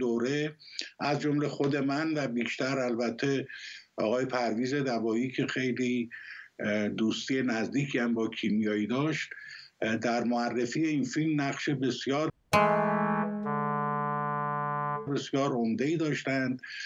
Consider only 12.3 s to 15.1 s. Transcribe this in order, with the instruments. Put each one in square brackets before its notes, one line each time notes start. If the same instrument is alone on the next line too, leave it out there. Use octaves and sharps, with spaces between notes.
[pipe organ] E3 A3 [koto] G#3
[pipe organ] D3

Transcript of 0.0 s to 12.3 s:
دوره از جمله خود من و بیشتر البته آقای پرویز دوایی که خیلی دوستی نزدیکی هم با کیمیایی داشت در معرفی این فیلم نقش بسیار